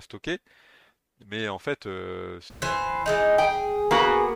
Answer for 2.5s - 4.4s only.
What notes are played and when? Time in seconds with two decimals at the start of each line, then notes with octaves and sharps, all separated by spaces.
2.62 E3 B4 C5
3.06 E3 G#3 D#4
3.38 G#4 G5
3.91 A#3 B3 F#4 G#4